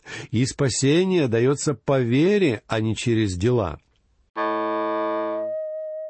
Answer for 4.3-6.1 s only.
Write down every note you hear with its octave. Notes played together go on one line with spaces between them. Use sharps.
A2 D#5